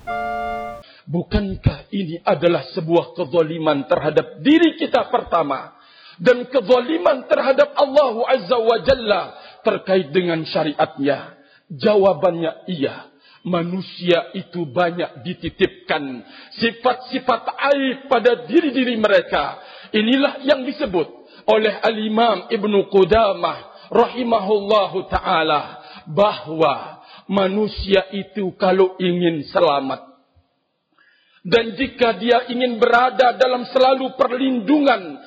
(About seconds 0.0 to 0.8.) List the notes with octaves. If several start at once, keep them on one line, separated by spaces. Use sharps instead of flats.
A3 D5 F5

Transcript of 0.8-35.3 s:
Bukankah ini adalah sebuah kezaliman terhadap diri kita pertama dan kezaliman terhadap Allah Azza wa Jalla terkait dengan syariatnya? Jawabannya iya. Manusia itu banyak dititipkan sifat-sifat aib pada diri-diri mereka. Inilah yang disebut oleh Al-Imam Ibn Qudamah rahimahullahu ta'ala bahwa manusia itu kalau ingin selamat dan jika dia ingin berada dalam selalu perlindungan